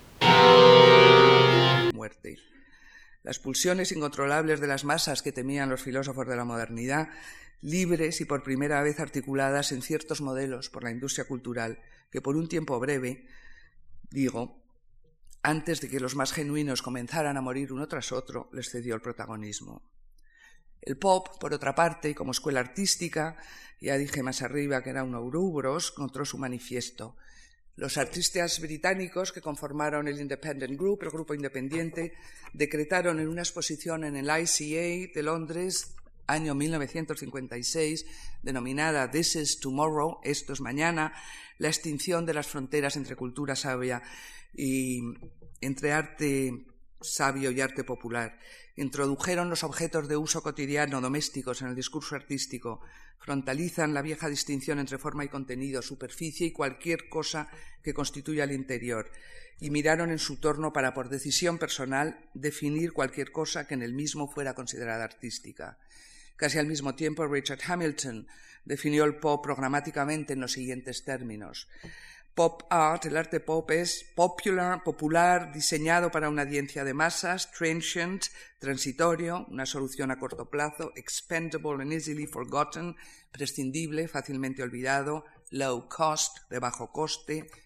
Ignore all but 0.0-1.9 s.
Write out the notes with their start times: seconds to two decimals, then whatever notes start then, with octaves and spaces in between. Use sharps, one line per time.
0.22 C3 E3 F3 B3 G4 G#4 A#4 A#5
0.82 F#4
1.50 F4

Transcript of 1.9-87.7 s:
muerte. Las pulsiones incontrolables de las masas que temían los filósofos de la modernidad, libres y por primera vez articuladas en ciertos modelos por la industria cultural, que por un tiempo breve, digo, antes de que los más genuinos comenzaran a morir uno tras otro, les cedió el protagonismo. El pop, por otra parte, como escuela artística, ya dije más arriba que era un Ouroboros, encontró su manifiesto. Los artistas británicos que conformaron el Independent Group, el grupo independiente, decretaron en una exposición en el ICA de Londres, año 1956, denominada This is Tomorrow, esto es mañana, la extinción de las fronteras entre cultura sabia y entre arte sabio y arte popular, introdujeron los objetos de uso cotidiano domésticos en el discurso artístico, frontalizan la vieja distinción entre forma y contenido, superficie y cualquier cosa que constituya el interior, y miraron en su torno para, por decisión personal, definir cualquier cosa que en el mismo fuera considerada artística. Casi al mismo tiempo, Richard Hamilton definió el pop programáticamente en los siguientes términos. Pop art, el arte pop es popular, diseñado para una audiencia de masas, transient, transitorio, una solución a corto plazo, expendable and easily forgotten, prescindible, fácilmente olvidado, low cost, de bajo coste,